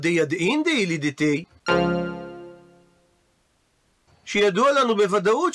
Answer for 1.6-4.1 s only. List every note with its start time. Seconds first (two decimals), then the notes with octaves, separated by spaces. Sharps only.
1.66 C#2 F3 F6